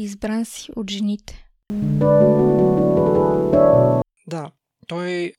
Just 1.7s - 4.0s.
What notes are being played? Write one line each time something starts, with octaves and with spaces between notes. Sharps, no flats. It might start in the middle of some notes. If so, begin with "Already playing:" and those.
Already playing: G#3
D3
D4 B4 D5
A3 F#4
B3 F#4
E4
F#3 F#4
D4 E4
E3 G#4 B4
F#4 A4
E4 G#4 B4
E4
D4 C#5 E5
B2